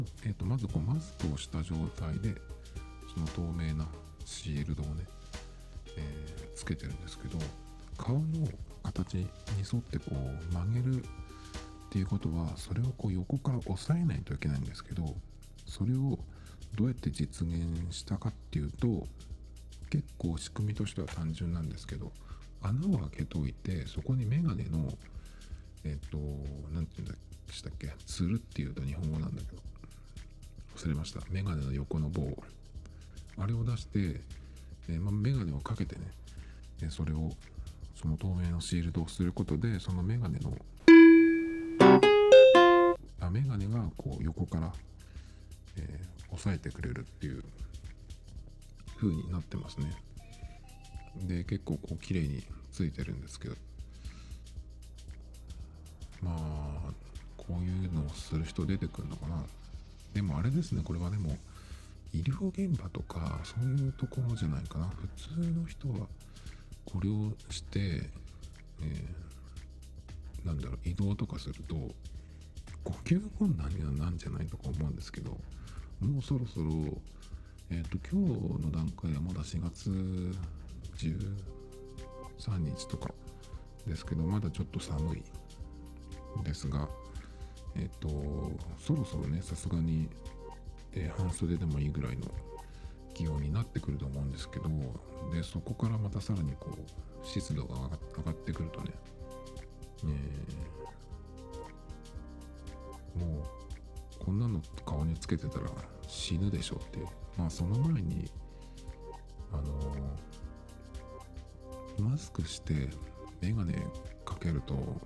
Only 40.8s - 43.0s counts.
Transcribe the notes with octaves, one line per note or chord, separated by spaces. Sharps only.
E4
C3 G3 F#4
G#4
C5
F4